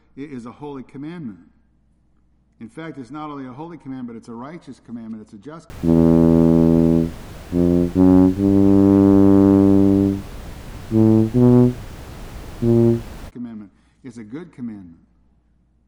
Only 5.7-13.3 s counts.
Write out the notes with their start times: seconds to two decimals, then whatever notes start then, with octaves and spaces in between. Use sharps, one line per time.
5.84 E2
7.53 F2
7.96 F#2
8.38 G2
10.93 A2
11.35 B2
12.62 A#2